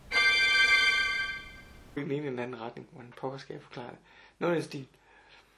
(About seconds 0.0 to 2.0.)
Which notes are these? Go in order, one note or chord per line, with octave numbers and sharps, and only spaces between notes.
D6 G6 C7 D7